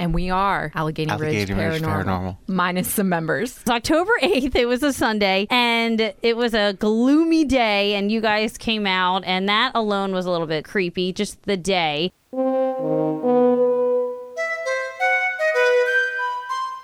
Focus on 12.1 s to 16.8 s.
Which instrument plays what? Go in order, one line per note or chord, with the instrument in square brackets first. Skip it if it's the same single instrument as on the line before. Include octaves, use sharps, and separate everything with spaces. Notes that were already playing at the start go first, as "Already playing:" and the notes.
[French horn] C4
D#3
B3
B4
[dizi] E5
C5
F#5
D#5
B4
G6
B5
C6